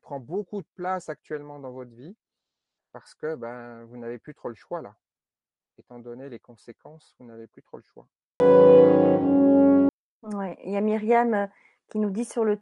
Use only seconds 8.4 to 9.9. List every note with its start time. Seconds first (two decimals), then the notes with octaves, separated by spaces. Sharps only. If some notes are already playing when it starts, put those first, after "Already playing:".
Already playing: G#2 D#3 F#3 C#4 B4
9.17 F#2 C#3 G#3 C#4